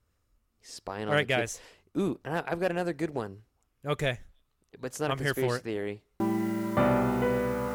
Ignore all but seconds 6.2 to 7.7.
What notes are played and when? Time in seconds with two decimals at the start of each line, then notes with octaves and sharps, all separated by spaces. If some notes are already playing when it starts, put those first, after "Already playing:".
Already playing: A2 G3
6.77 C2 B2 G3 D5
7.22 B4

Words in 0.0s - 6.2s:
He's spying All on right, the kids. guys. Ooh, and I- I've got another good one. Okay. But it's not I'm a here for conspiracy it. theory.